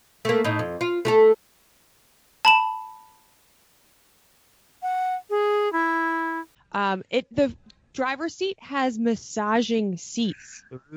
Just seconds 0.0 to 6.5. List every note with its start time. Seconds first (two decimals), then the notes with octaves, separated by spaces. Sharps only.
0.25 A3 A#3
0.44 A2 D#4
0.59 F2
0.81 F4
1.05 A3 G4 A4
2.45 A5 B5 E7
4.82 F#5
5.30 G#4
5.73 E4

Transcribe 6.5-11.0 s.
um it the driver's seat has massaging seats